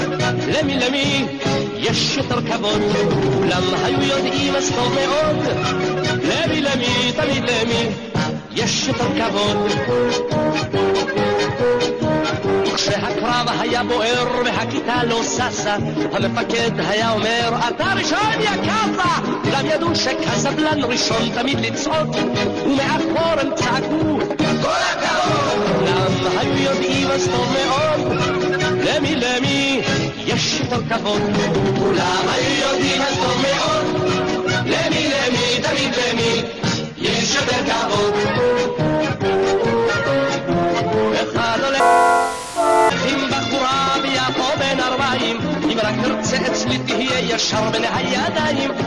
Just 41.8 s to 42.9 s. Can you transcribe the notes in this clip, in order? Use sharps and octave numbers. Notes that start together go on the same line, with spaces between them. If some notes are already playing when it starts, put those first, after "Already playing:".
Already playing: A3 C4 F4 B4 F5
D4 F4 A4 E5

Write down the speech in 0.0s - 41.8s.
למי למי יש יותר כבוד, כולם היו יודעים אז טוב מאוד. למי למי, תמיד למי, יש יותר כבוד. כשהקרב היה בוער והכיתה לא ששה, המפקד היה אומר, אתה ראשון יא קאפה! כולם ידעו שקזבלן ראשון תמיד לצעוק, ומאחור הם צעקו, כל הכבוד! כולם היו יודעים אז טוב מאוד, למי למי יש יותר כבוד. כולם היו יודעים אז טוב מאוד, למי למי תמיד למי יש יותר כבוד.